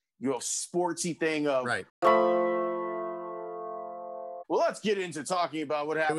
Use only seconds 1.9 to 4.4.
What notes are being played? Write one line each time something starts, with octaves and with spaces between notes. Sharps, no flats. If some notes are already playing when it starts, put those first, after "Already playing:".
F3 A3 B5